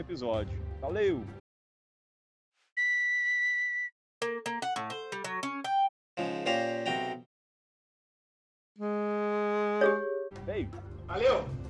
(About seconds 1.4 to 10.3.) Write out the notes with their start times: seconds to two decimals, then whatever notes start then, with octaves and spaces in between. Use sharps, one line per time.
2.77 B6
4.22 A#3
4.46 A#3
4.62 F#5
4.76 A2
4.90 C5
5.12 G3
5.24 F#3
5.43 C#4
5.64 G5
6.17 G#2 C#3 F3
6.46 A#2 C#4 G4 C5 F5 A#5
6.86 B1 C3 F#4 G5 A#5
8.78 G#3
9.81 G4 G#4 C#5